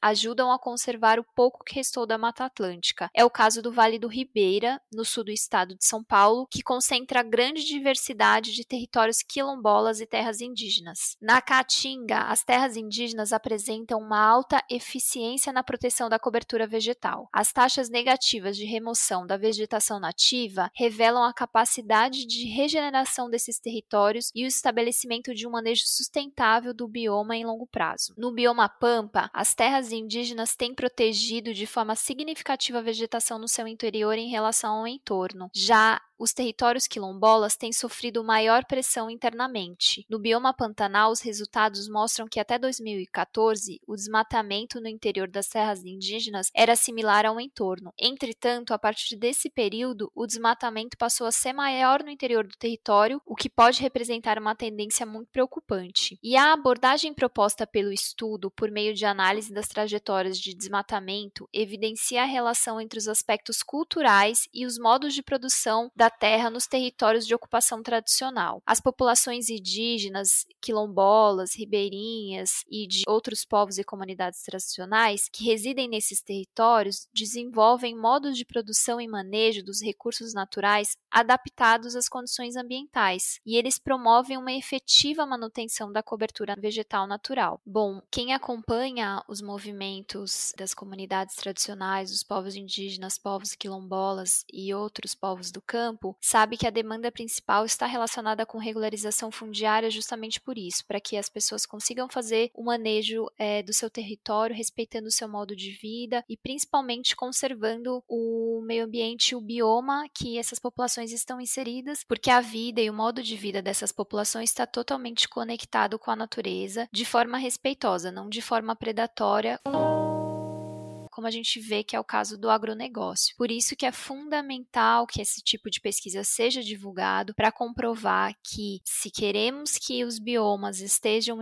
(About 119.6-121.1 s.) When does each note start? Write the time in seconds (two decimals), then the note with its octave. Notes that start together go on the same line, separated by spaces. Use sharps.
119.66 C#4
119.74 A#2 G3 D#4